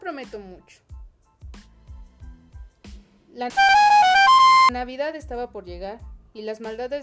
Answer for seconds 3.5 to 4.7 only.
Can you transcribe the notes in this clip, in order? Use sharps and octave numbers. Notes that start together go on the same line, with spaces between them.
G5
G5
G#5
G#5
F#5
G5
C6
C6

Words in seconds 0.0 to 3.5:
prometo mucho. La